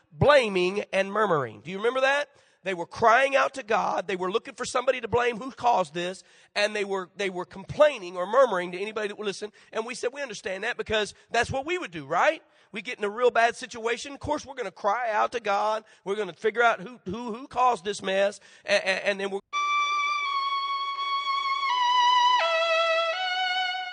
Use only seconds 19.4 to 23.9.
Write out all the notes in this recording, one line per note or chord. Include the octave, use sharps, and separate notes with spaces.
D6
C#6
C#6
B5
E5
F#5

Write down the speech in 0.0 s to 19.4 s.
blaming, and murmuring. Do you remember that? They were crying out to God. They were looking for somebody to blame who caused this. And they were, they were complaining or murmuring to anybody that would listen. And we said, we understand that because that's what we would do, right? we get in a real bad situation, of course we're going to cry out to God. We're going to figure out who, who, who caused this mess and, and then we're